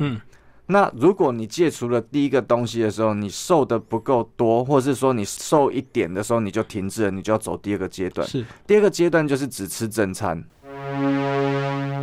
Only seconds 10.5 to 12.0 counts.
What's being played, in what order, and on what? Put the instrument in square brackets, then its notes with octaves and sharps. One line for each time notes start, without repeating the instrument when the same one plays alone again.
[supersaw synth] C#3